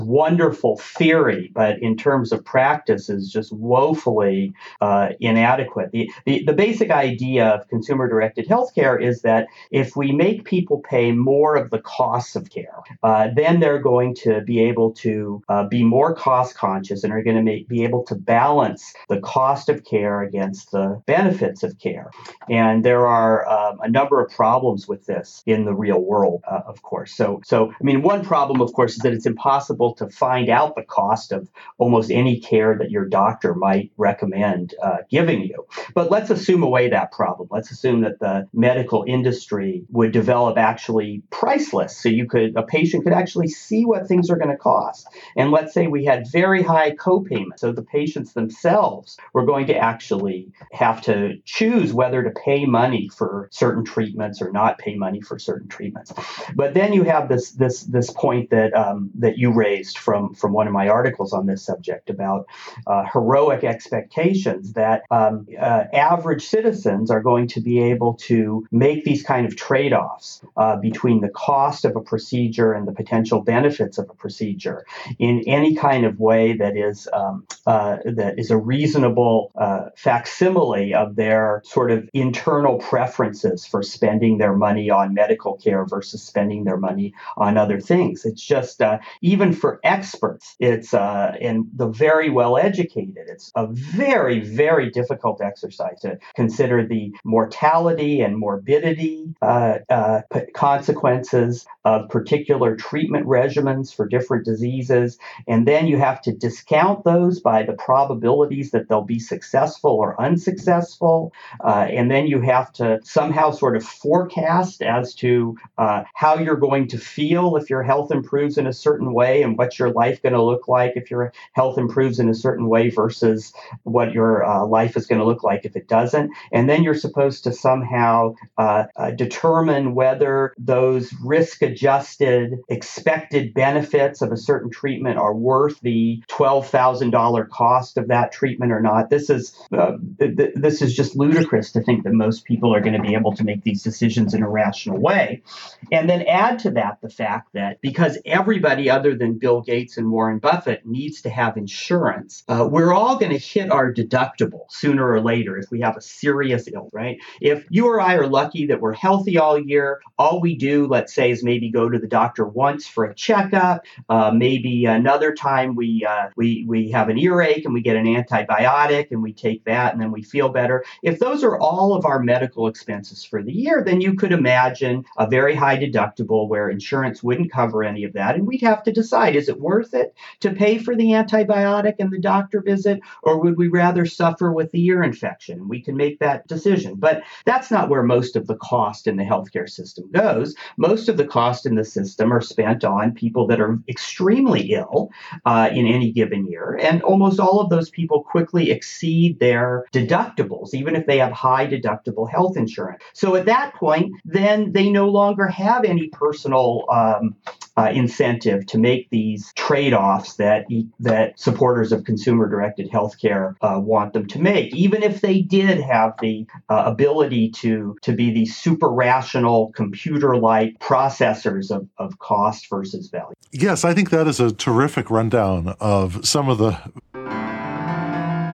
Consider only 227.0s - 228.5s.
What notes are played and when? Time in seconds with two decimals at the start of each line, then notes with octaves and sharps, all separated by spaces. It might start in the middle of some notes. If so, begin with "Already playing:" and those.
227.14 C3
227.26 G2
227.30 A2
227.47 A2
227.63 D3
227.76 E3
227.88 F3
228.01 D3
228.13 E3
228.29 F3